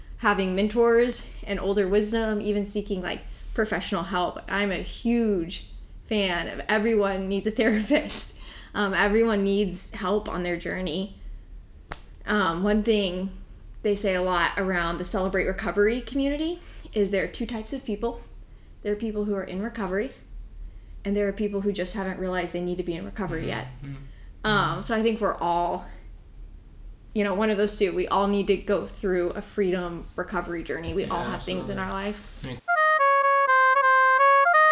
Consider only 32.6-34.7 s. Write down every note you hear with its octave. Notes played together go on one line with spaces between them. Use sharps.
F5
D#5
C#5
C#5
C5
C#5
C5
C#5
F5
D#5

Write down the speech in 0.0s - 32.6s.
having mentors and older wisdom, even seeking like professional help. I'm a huge fan of everyone needs a therapist. Um, everyone needs help on their journey. Um, one thing they say a lot around the Celebrate Recovery community is there are two types of people. There are people who are in recovery, and there are people who just haven't realized they need to be in recovery yet. Mhm. Um, so I think we're all, you know, one of those two. We all need to go through a freedom recovery journey. We all Yeah, have things in our life. And it